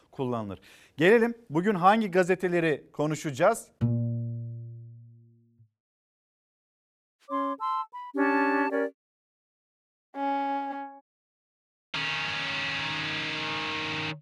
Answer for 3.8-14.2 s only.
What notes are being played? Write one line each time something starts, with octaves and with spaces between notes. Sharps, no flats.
A#2 F4
C#4 C#5 C6 D6
A5 C6 E6
B5
C#4 D4 G4 A5
C#4 G4 A#4 D5
C#4
D#3 C#4